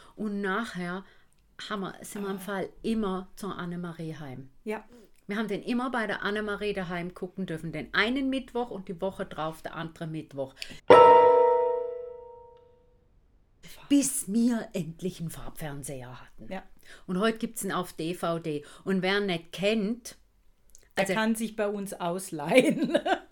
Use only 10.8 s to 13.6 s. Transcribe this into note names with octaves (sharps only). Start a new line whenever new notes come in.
A#4 B4 D5 E5 A#5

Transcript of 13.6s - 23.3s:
Bis wir endlich einen Farbfernseher hatten. Ja. Und heute gibt es ihn auf DVD. Und wer ihn nicht kennt, Der kann sich bei uns ausleihen.